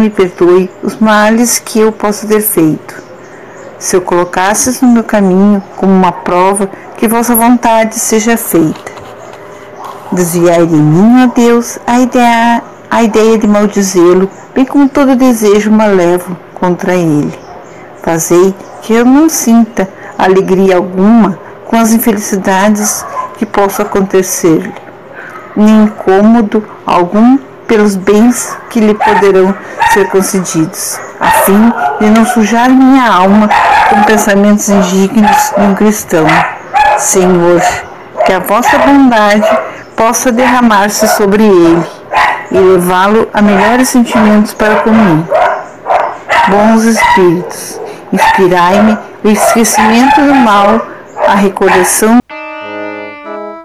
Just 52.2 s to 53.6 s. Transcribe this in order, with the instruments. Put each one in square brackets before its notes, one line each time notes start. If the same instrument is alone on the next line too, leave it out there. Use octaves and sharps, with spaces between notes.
[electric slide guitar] D4 [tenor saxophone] D#4
[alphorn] G#2
[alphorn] G#3 [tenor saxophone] E4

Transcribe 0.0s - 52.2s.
me perdoe os males que eu possa ter feito. Se eu colocasses no meu caminho como uma prova, que vossa vontade seja feita. Desviai de mim, ó Deus, a ideia, a ideia de maldizê-lo, bem como todo desejo malévolo contra ele. Fazei que eu não sinta alegria alguma com as infelicidades que possam acontecer-lhe, nem incômodo algum pelos bens que lhe poderão ser concedidos, a fim de não sujar minha alma com pensamentos indignos de um cristão. Senhor, que a vossa bondade possa derramar-se sobre ele e levá-lo a melhores sentimentos para comigo. Bons espíritos, Inspirai-me o esquecimento do mal, a recordação